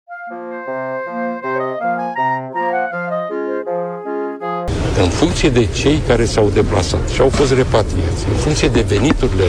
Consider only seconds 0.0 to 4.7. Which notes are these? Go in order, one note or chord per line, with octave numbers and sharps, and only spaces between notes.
F5
F3 A#3
C5
C3
F3 A#3
C3 C5
C#5
D#5
F3 A#3 F5
G#5
C3 A#5
F3 A#3 A#5
F#5
F3 F5
D#5
G#3 C#4 F4
C5
F3 G#4
G#3 C#4 F4
F3 G#4